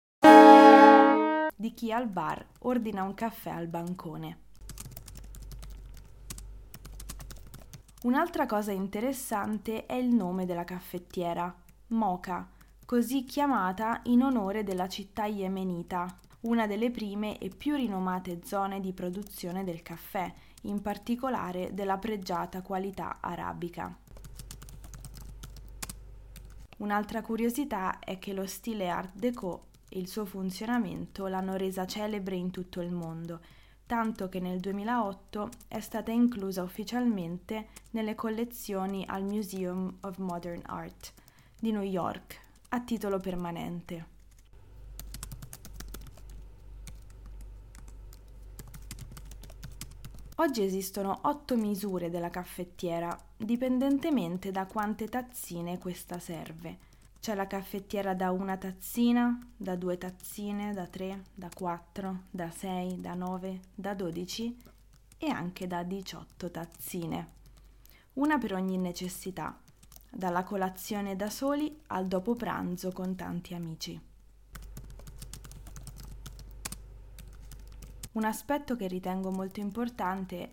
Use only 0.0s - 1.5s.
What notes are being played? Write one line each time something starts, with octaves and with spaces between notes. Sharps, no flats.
A3 C#4 D#4 A4 G#5